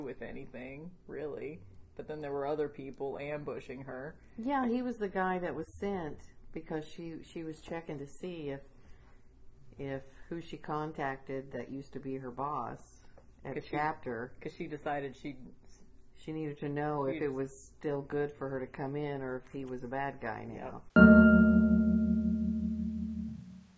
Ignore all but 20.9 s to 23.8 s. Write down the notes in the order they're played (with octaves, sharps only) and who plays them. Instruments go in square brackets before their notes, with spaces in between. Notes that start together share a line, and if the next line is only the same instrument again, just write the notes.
[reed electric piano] D#2 F#3 A3 A#3 D#5 F6